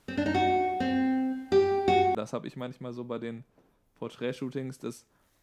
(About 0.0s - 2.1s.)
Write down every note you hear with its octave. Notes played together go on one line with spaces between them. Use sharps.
C4
D4
D#4
F#4
C4
G4
F#4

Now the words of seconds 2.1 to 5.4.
Das habe ich manchmal so bei den Porträtshootings, dass